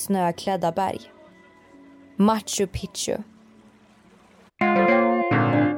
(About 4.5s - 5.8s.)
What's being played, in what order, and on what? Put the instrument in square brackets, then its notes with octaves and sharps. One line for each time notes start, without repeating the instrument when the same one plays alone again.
[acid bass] G#3 [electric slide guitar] F4 [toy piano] F#5
[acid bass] G3 [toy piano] A4 C5
[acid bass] A#3 [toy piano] C#5 G5
[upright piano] G#1 D3 [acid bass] A#2 [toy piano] D#4
[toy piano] D4 D5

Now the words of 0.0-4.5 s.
snöklädda berg. Machu Picchu.